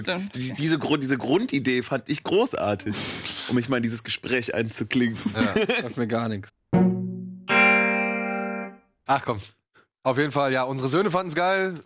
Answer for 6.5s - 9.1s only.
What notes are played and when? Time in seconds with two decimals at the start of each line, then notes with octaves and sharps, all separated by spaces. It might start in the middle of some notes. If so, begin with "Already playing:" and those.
6.73 A#2 F#3
7.49 G3 A#3 C4